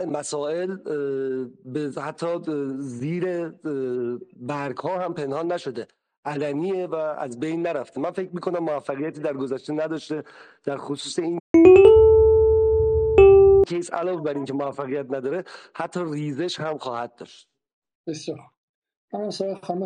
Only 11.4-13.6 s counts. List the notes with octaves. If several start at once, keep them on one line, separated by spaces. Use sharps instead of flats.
E4
F#4
G4
A4
G4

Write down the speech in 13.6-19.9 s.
کیس علاوه بر اینکه موفقیت نداره حتی ریزش هم خواهد داشت. بسیار من خانم